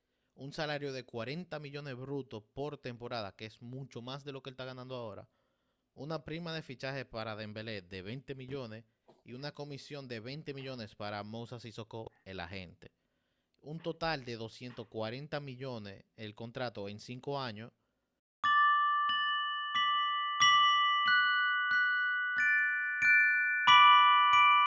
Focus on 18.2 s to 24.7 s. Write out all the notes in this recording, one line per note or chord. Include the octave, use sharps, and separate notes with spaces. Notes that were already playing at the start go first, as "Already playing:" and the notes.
D6 A6 F#7
D6 A6 F#7
D6 B6 F#7
D6 B6 F#7
F#6 B6 F#7
F#6 B6 F#7
F#6 A6 D7
F#6 A6 D7
B5 D6 B6 D7 F#7
B5 D6 B6 D7 F#7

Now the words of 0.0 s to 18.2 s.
un salario de 40 millones brutos por temporada, que es mucho más de lo que él está ganando ahora, una prima de fichaje para Dembélé de 20 millones y una comisión de 20 millones para Musa Sissoko, el agente un total de 240 millones el contrato en cinco años.